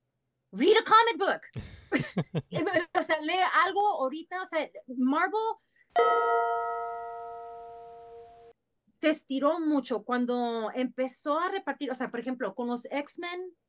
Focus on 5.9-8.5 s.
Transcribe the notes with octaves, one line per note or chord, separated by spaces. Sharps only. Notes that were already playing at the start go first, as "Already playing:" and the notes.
A#4 F5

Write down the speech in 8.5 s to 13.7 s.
se estiró mucho cuando empezó a repartir, o sea, por ejemplo, con los X-Men,